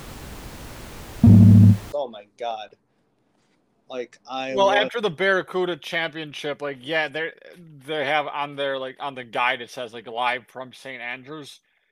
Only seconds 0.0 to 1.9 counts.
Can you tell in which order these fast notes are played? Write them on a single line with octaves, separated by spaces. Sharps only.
A#3 G#2 F#3 A3